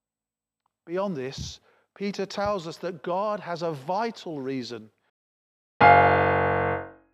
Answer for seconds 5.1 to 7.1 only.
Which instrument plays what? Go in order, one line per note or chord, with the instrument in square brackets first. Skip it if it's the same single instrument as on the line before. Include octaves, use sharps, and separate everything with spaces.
[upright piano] F#1 F5 G#5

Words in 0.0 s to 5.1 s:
Beyond this, Peter tells us that God has a vital reason